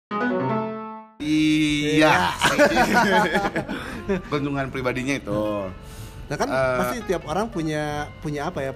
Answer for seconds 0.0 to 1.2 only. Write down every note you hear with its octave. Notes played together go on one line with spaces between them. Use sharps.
G#3
B3
F#3
C3
A3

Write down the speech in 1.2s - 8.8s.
iya keuntungan pribadinya itu Nah kan Eh, pasti tiap orang punya punya apa ya?